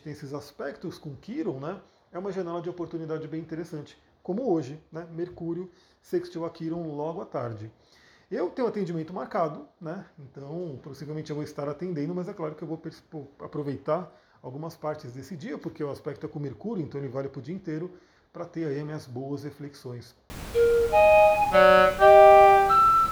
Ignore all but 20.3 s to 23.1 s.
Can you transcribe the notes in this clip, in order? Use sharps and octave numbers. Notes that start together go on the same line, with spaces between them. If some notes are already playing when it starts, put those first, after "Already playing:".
A#4
D#5 G#5
F#3 D5
G4 D#5
E6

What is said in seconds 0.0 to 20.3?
tem esses aspectos com Quiron, né, é uma janela de oportunidade bem interessante, como hoje, né, Mercúrio sextil a Quiron logo à tarde. Eu tenho atendimento marcado, né, então possivelmente eu vou estar atendendo, mas é claro que eu vou aproveitar algumas partes desse dia, porque o aspecto é com Mercúrio, então ele vale para o dia inteiro, para ter aí minhas boas reflexões